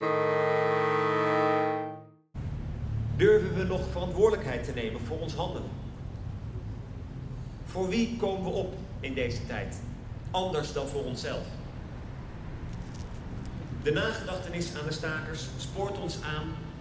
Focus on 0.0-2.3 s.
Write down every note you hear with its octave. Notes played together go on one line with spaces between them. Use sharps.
A2 D#3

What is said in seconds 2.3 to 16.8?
Durven we nog verantwoordelijkheid te nemen voor ons handelen? Voor wie komen we op in deze tijd? Anders dan voor onszelf. De nagedachtenis aan de stakers spoort ons aan